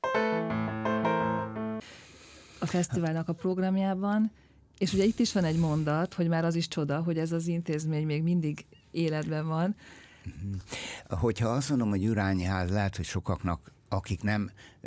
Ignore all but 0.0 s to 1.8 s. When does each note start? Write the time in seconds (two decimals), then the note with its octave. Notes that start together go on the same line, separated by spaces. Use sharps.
0.04 C5
0.14 A3 A4 B4
0.32 E3
0.50 A2
0.68 A2
0.85 A3 C5
1.03 E3 A#4 C5
1.20 A2
1.38 A2
1.56 A3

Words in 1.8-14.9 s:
a fesztiválnak a programjában, és ugye itt is van egy mondat, hogy már az is csoda, hogy ez az intézmény még mindig életben van. Hogyha azt mondom, hogy Jurányi ház lehet, hogy sokaknak akik nem